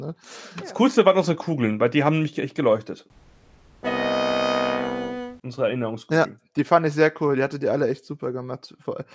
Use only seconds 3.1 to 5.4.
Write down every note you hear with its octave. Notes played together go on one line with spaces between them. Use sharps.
C2 B3 D#5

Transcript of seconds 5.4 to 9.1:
Unsere Ja, Erinnerungskugeln. die fand ich sehr cool. Die hatte die alle echt super gemacht.